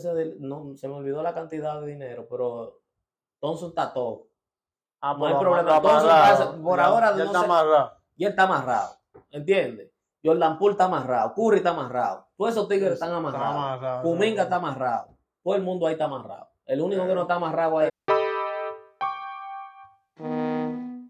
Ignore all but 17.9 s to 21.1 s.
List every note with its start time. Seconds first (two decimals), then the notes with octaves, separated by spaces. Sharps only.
18.08 G4 A4 D#5 B5 E6
19.01 G5 C#6 D6
20.20 D#3 B3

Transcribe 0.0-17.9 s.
sé de- no se me olvidó la cantidad de dinero, pero Thompson está todo. Ah, No hay pero problema. está Thompson está- por Ya- ahora ya no está sé- amarrado. Y él está amarrado. ¿Entiendes? Jordan Poole está amarrado. Curry está amarrado. Todos esos tigres están Está amarrados. amarrado. Kuminga está amarrado. Todo el mundo ahí está amarrado. El único que no está amarrado ahí